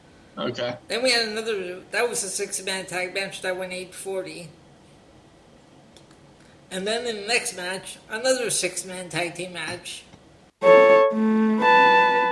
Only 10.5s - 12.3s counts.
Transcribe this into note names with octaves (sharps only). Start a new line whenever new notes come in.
A4 C#5
A3
B4 A5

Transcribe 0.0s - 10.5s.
Okay. Then we had another. That was a six-man tag match that went eight forty. And then in the next match, another six-man tag team match.